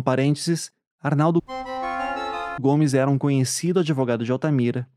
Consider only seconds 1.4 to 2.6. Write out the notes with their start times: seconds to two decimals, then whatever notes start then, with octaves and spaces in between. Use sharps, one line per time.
1.48 C4 C6
1.65 C4 B5
1.82 F4 C#6
1.99 C#4 F6
2.16 A4 E6
2.32 F4 D#6